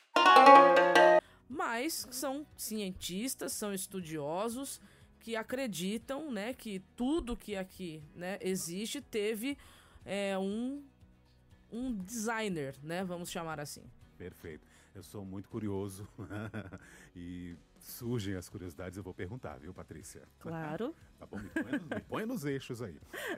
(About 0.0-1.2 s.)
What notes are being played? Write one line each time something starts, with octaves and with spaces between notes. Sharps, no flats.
F4 A#5
F#4 G#5
C4
C#4 C5
F3 C#5
C5
F3
C#5
F3 D#5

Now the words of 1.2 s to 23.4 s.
Mas são cientistas, são estudiosos que acreditam, né, que tudo que aqui, né, existe teve é, um um designer, né, vamos chamar assim. Perfeito. Eu sou muito curioso e surgem as curiosidades, eu vou perguntar, viu, Patrícia? Claro. tá bom, me põe, nos, me põe nos eixos aí.